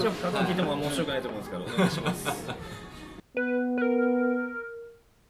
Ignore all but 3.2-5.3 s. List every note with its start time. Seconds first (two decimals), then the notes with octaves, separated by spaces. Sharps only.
3.36 B3 B4
3.78 B4
3.82 A#4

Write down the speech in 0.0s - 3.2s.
そうしましょう過去聞いても面白くないと思うんですからお願いします。